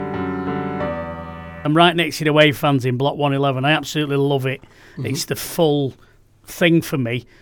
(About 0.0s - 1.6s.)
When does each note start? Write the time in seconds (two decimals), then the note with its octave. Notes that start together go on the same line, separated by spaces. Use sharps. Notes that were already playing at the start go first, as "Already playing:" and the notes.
Already playing: F#2 D3 G3
0.14 F#2
0.47 D3 G3
0.80 E2 D5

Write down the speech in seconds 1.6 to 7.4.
I'm right next to the away fans in Block 111. I absolutely love it. Mm-hmm. It's the full thing for me.